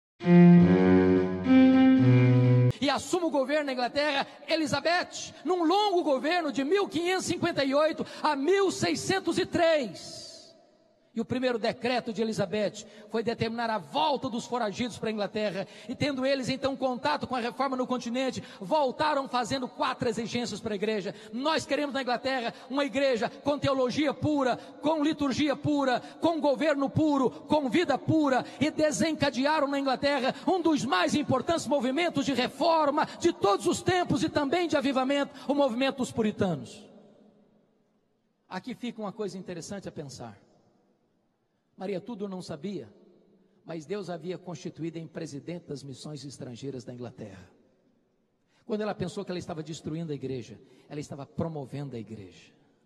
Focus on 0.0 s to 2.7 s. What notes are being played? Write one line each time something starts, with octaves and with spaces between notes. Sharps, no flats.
F3
F#2
C4
B2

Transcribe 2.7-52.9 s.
e assuma o governo na Inglaterra, Elizabeth, num longo governo de 1558 a 1603. E o primeiro decreto de Elizabeth foi determinar a volta dos foragidos para a Inglaterra. E tendo eles então contato com a reforma no continente, voltaram fazendo quatro exigências para a igreja. Nós queremos na Inglaterra uma igreja com teologia pura, com liturgia pura, com governo puro, com vida pura. E desencadearam na Inglaterra um dos mais importantes movimentos de reforma de todos os tempos e também de avivamento, o movimento dos puritanos. Aqui fica uma coisa interessante a pensar. Maria Tudo não sabia, mas Deus havia constituído em presidente das missões estrangeiras da Inglaterra. Quando ela pensou que ela estava destruindo a igreja, ela estava promovendo a igreja.